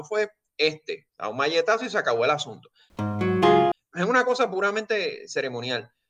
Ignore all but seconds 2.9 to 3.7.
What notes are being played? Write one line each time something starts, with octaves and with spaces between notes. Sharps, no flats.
G#2
F#3
C#2 F4 G#4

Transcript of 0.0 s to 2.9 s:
fue este, a un malletazo y se acabó el asunto.